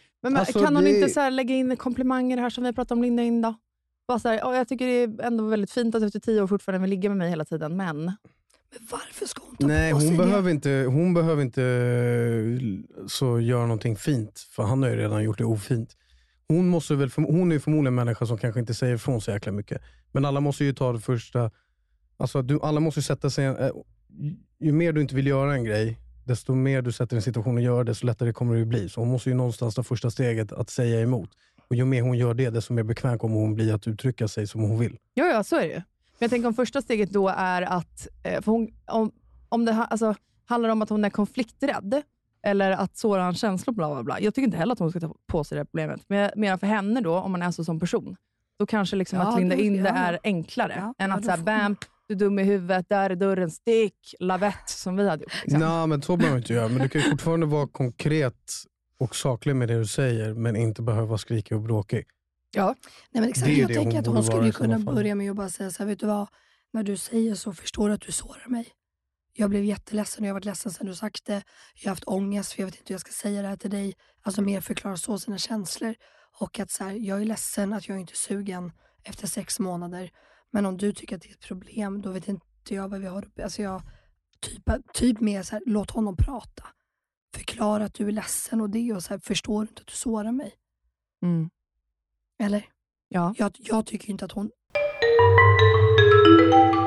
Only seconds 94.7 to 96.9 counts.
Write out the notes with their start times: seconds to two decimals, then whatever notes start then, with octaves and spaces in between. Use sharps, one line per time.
94.75 D5
95.02 A#4
95.19 G2
95.38 G#2
95.59 A4
95.74 A2
95.98 G#4
96.11 E6
96.25 E4
96.39 B4
96.52 G5
96.73 D6